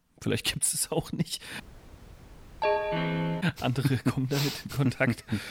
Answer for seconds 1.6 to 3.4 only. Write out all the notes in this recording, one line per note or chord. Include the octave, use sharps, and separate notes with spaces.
G#4 D#5 A5
E3 C4